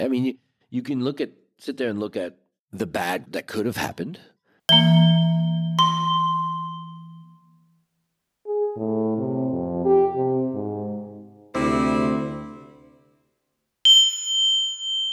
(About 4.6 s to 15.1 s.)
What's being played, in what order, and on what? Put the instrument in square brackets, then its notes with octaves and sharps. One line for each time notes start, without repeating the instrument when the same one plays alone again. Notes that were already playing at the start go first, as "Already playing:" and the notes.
[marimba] E3 A#3 [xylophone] G7
[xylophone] C6
[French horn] G#4
A2
C3
F2
G4
C3
G#2
[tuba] D2 [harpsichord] C3 [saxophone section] G3 C4 E4
[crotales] G7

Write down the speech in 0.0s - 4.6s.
I mean, you, you can look at sit there and look at the bad that could have happened,